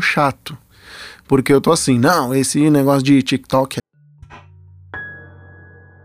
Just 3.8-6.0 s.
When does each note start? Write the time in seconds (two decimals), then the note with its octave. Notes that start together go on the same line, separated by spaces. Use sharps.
3.93 D3
4.18 F#2
4.43 F#2
4.68 F#2
4.94 C#3 G#6
5.19 F#2